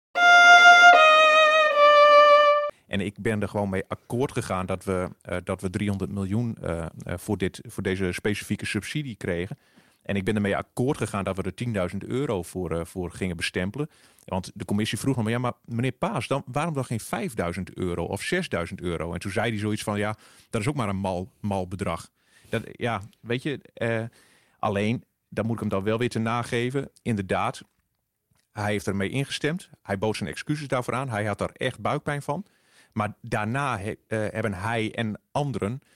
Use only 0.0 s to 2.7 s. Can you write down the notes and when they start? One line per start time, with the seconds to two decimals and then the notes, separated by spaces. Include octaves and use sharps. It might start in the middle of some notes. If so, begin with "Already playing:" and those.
0.18 F5
0.97 D#5
1.74 D5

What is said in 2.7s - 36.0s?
En ik ben er gewoon mee akkoord gegaan dat we, uh, dat we 300 miljoen voor, dit, voor deze specifieke subsidie kregen. En ik ben ermee akkoord gegaan dat we er 10.000 euro voor, voor gingen bestempelen. Want de commissie vroeg me, ja, maar meneer Paas, dan, waarom dan geen 5.000 euro of 6.000 euro? En toen zei hij zoiets van, ja, dat is ook maar een mal, mal bedrag. Dat, ja, weet je, uh, alleen, dan moet ik hem dan wel weer te nageven. Inderdaad, hij heeft ermee ingestemd. Hij bood zijn excuses daarvoor aan. Hij had daar echt buikpijn van. Maar daarna he, uh, hebben hij en anderen